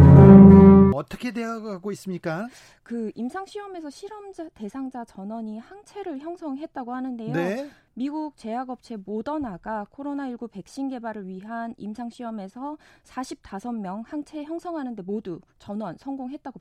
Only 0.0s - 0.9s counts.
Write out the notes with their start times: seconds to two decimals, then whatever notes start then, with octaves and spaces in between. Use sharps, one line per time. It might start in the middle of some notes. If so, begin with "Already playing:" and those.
Already playing: F2 C#3
0.16 G3
0.50 G3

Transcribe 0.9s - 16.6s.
어떻게 되어가고 있습니까? 그 임상 시험에서 실험자 대상자 전원이 항체를 형성했다고 하는데요. 네. 미국 제약업체 모더나가 코로나19 백신 개발을 위한 임상시험에서 45명 항체 형성하는 데 모두 전원 성공했다고